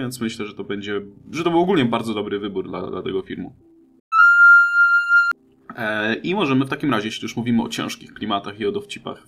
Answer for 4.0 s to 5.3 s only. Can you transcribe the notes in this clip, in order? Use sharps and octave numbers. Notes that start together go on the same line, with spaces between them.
E6
F6